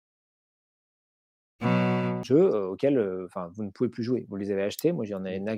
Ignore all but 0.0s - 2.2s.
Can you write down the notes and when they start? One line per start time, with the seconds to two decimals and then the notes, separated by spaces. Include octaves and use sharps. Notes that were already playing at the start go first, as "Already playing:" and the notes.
1.61 B2 F#3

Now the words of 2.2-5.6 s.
jeux auxquels, enfin, vous ne pouvez plus jouer. Vous les avez achetés. Moi, j'en ai une que